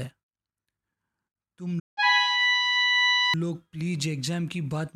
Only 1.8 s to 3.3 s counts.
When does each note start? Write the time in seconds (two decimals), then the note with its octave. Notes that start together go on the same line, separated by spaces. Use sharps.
1.98 G#5
2.03 B5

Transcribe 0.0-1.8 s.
है, तुम